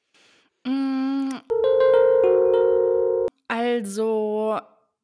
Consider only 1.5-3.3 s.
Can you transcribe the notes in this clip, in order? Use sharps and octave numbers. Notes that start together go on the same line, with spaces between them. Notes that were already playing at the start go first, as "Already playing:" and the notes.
Already playing: A4 A#4
C5
C5
A#4
F#4
A#4